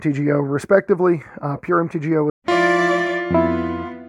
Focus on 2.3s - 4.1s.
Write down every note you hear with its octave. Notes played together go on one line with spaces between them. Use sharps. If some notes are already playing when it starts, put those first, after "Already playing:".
F3 E4 F4 D5
F2 B3 E4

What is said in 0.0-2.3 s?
MTGO, respectively. Uh, Pure MTGO